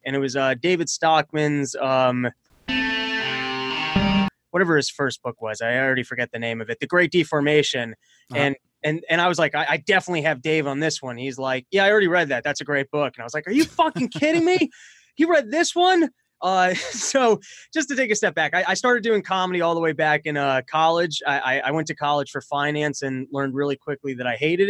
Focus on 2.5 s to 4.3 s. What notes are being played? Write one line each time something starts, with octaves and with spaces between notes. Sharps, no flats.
A3 C4
C3
D#3
G3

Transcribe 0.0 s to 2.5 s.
And it was uh, David Stockman's, um,